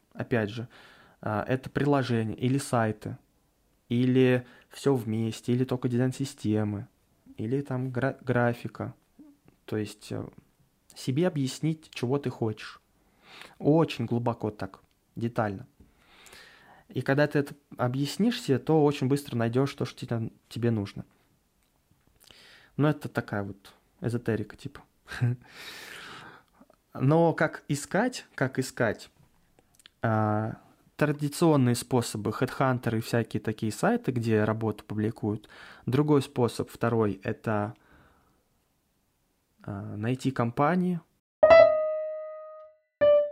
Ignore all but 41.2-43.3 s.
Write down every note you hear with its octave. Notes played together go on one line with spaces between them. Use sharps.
D#5
E5
D#5
D5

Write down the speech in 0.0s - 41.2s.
Опять же, а, это приложение или сайты, или все вместе, или только дизайн системы, или там гра- графика. То есть э, себе объяснить, чего ты хочешь. Очень глубоко так, детально. И когда ты это объяснишь себе, то очень быстро найдешь то, что тебе, нужно. Но это такая вот эзотерика типа. Но как искать, как искать, а, традиционные способы, HeadHunter и всякие такие сайты, где работу публикуют. Другой способ, второй, это а, найти компании,